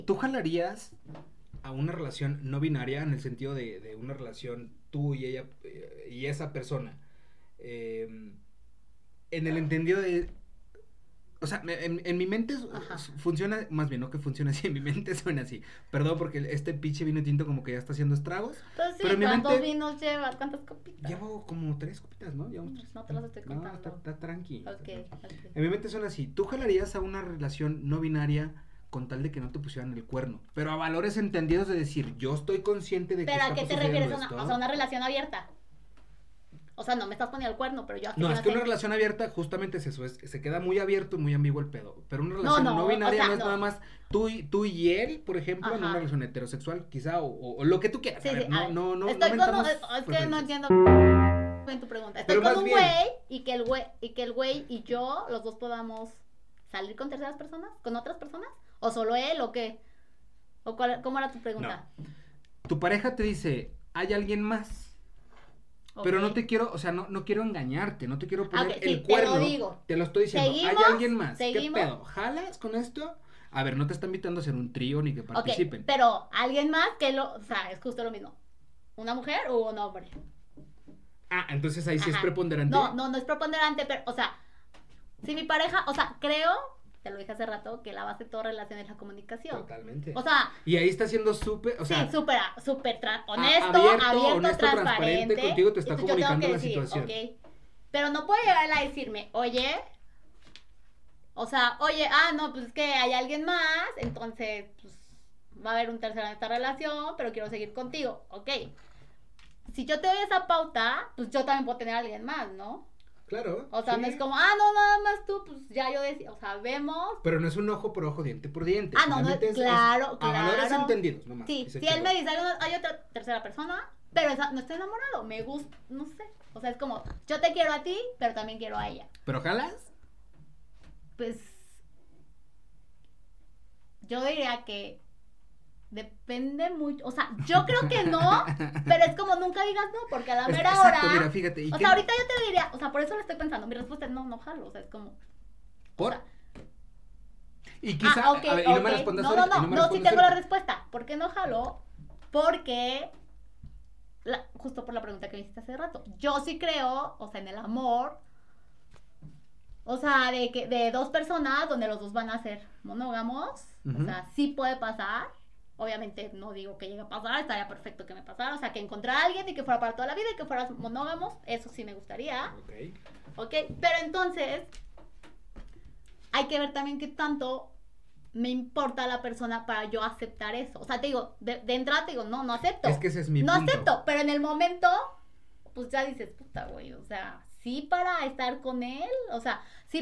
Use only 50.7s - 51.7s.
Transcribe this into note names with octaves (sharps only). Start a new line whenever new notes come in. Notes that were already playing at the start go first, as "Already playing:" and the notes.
Already playing: F#3
F2